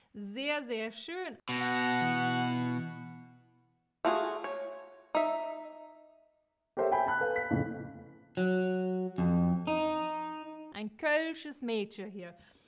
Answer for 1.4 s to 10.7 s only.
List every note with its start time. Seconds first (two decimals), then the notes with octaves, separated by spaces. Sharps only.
1.49 B2 A#6
1.61 F#5
2.01 E3
4.05 A3 F4 F#4 G#4
4.44 C#5
5.15 D#4 E5
6.77 G4 A4 A#4 C5 C#5 E5
6.91 E5 G5 G#5 B5 G6
7.06 G#5 A5 B5 F#6
7.20 A4 B4 F5
7.36 B6
7.50 F2 A2 C#3
8.37 F#3
9.18 F2
9.67 D#4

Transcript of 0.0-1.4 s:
Sehr, sehr schön.